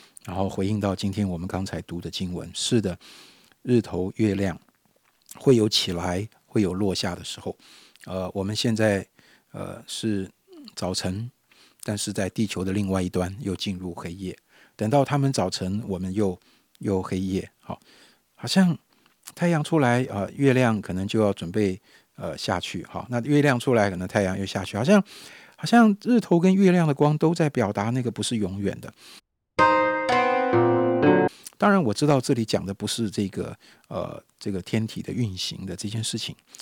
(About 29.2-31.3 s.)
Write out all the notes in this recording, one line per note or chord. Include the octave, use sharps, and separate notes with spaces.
D#4 C5 D#5
B3 C4
A#2
D3 F#3